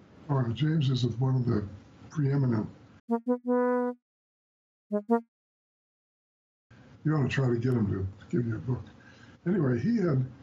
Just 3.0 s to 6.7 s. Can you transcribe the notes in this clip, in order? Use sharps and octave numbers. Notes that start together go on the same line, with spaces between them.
A#3
B3
B3
G#3
A#3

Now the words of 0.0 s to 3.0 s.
or James is one of the preeminent.